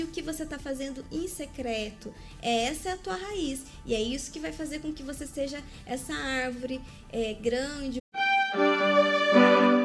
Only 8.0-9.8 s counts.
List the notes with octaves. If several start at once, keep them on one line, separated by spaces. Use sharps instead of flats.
G5
G3 D4 D5
G3 B3 D4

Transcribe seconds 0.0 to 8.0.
e o que você está fazendo em secreto? É essa é a tua raiz e é isso que vai fazer com que você seja essa árvore é, grande,